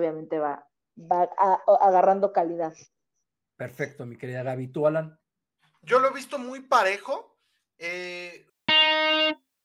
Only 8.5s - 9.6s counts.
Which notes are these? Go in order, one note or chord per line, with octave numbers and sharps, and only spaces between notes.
D#4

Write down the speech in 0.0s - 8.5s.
obviamente va, va a- agarrando calidad. Perfecto, mi querida Gaby. ¿Tú, Alan? Yo lo he visto muy parejo. eh,